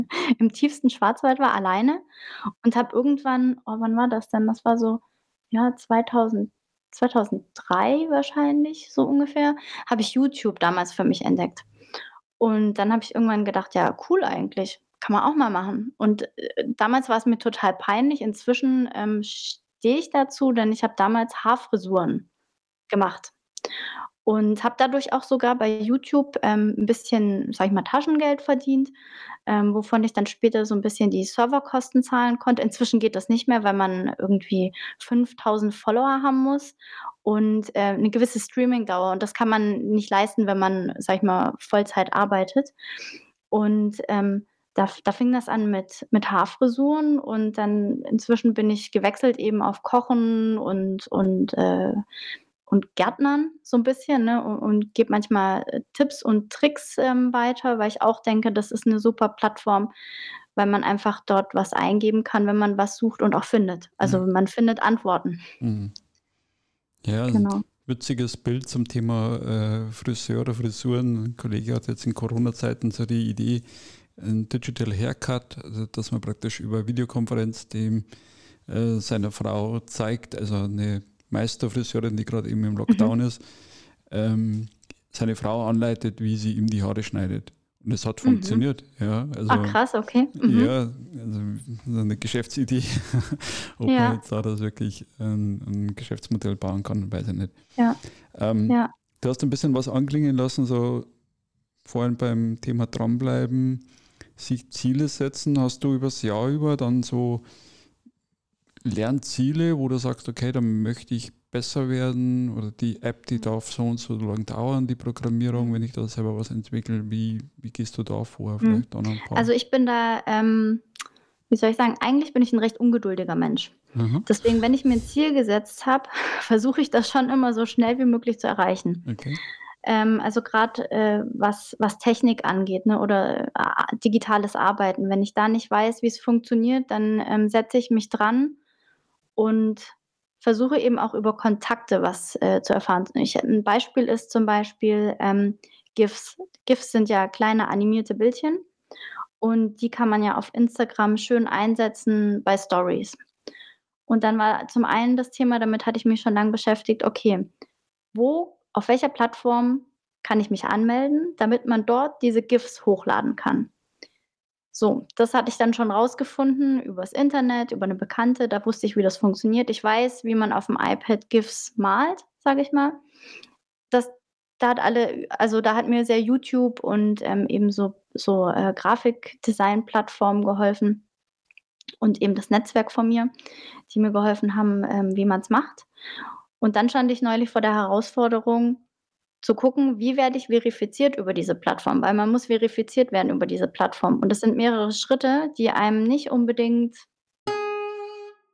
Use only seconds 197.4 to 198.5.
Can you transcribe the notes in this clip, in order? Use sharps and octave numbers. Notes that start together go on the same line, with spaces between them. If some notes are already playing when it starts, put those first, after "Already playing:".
G#4